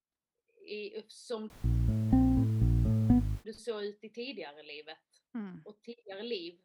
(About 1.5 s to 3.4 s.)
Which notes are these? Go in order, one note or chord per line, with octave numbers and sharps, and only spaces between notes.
A#1
A2
A#1 C4
A2
A#1
A2
G#1 B3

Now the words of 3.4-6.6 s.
du såg ut i tidigare livet Mm. och tidigare liv